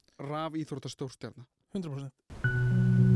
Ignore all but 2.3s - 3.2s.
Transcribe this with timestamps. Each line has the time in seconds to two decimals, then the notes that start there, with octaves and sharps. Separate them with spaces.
2.44 B2 F#6
2.71 F#3
2.99 B2